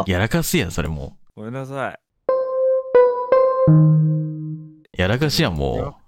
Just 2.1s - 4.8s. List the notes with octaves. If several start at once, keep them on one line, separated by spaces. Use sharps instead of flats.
C5
B4
C5
D#3